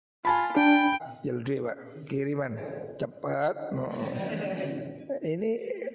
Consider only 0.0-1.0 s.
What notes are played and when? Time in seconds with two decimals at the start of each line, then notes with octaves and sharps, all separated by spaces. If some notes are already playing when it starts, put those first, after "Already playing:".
0.25 F4 G#5 A5 B5
0.56 D4 G5